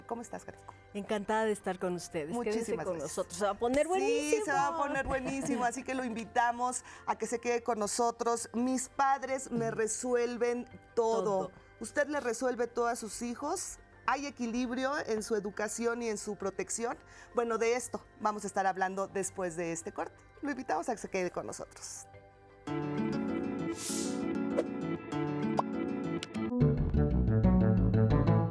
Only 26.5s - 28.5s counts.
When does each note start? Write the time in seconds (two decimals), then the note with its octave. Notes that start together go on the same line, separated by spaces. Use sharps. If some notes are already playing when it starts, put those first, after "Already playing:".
Already playing: B3
26.60 D2 D3
26.77 E1
26.94 D2 D3
27.11 B1
27.27 A2
27.43 B1 F#3
27.61 A2
27.77 A1
27.94 A2
28.10 A1 D3
28.27 A2 E3